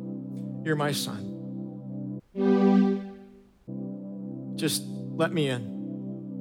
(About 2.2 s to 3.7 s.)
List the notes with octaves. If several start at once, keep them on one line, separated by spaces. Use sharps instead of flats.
G3 B3 G4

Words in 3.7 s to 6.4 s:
Just let me in